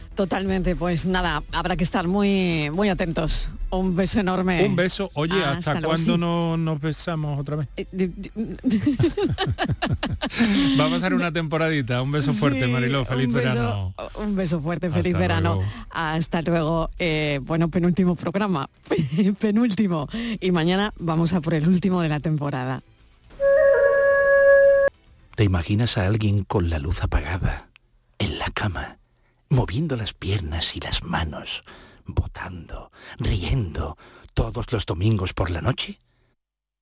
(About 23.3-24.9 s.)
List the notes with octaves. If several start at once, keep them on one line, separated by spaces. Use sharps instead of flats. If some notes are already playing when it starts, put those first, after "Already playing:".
C#5
D#5
C#5
A#4
C#5